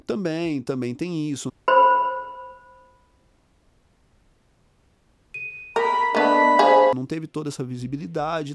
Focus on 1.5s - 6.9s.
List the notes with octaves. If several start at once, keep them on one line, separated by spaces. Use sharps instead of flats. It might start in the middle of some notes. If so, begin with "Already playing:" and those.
C5 B5
D#7
A#4 B5
A3 B3 D4 A#4 D#5 A5 B5
G#4 C5 F5 G#5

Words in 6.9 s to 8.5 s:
Não teve toda essa visibilidade.